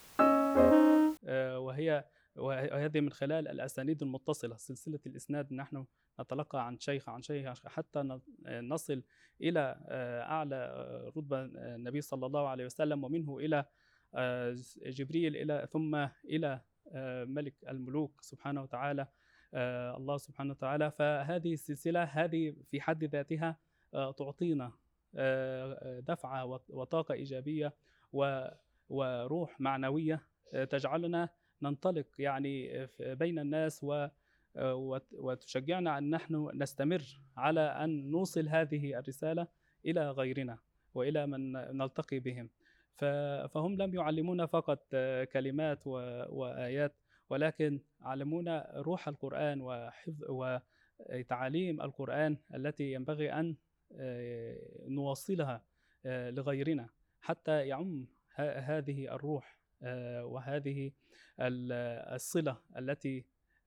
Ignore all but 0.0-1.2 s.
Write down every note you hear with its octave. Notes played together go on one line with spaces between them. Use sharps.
C#4 D#5 E6
E2 C#4 C5 D#5
D#4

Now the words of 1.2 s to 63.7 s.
وهي وهذه من خلال الأسانيد المتصلة سلسلة الإسناد نحن نتلقى عن شيخ عن شيخ حتى نصل إلى أعلى رتبة النبي صلى الله عليه وسلم ومنه إلى جبريل إلى ثم إلى ملك الملوك سبحانه وتعالى الله سبحانه وتعالى. فهذه السلسلة هذه في حد ذاتها تعطينا دفعة وطاقة إيجابية وروح معنوية تجعلنا ننطلق يعني بين الناس و وتشجعنا أن نحن نستمر على أن نوصل هذه الرسالة إلى غيرنا وإلى من نلتقي بهم. فهم لم يعلمونا فقط كلمات وآيات ولكن علمونا روح القرآن وحفظ وتعاليم القرآن التي ينبغي أن نوصلها لغيرنا حتى يعم هذه الروح وهذه الصلة التي